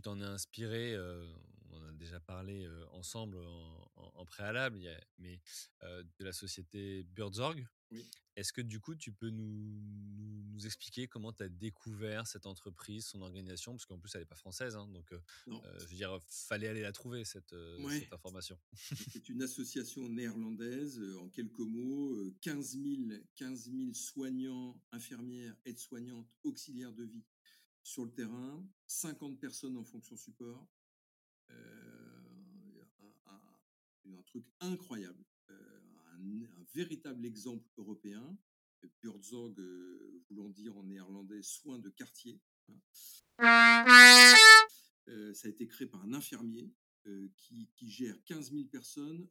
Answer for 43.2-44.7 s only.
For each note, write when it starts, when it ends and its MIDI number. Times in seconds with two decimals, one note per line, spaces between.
43.41 43.78 58
43.86 44.30 59
44.33 44.57 69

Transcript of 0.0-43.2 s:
t'en es inspiré, on en a déjà parlé ensemble en, préalable, mais de la société Birdsorg, est-ce que du coup, tu peux nous, nous, expliquer comment tu as découvert cette entreprise, son organisation? Parce qu'en plus, elle n'est pas française. Hein, donc, je veux dire, fallait aller la trouver, cette, cette information. C'est une association néerlandaise. En quelques mots, 15 000, 15 000 soignants, infirmières, aides-soignantes, auxiliaires de vie sur le terrain, 50 personnes en fonction support. un, un, truc incroyable un, véritable exemple européen. Buurtzorg, euh, voulant dire en néerlandais soin de quartier. Hein.